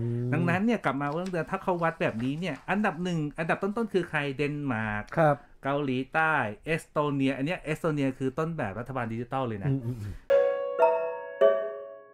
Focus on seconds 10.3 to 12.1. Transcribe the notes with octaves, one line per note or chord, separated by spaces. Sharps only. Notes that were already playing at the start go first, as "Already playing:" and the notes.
Already playing: B4 C#5 D#5 F#5
B4 E5 A#5
G#4 C#5 E5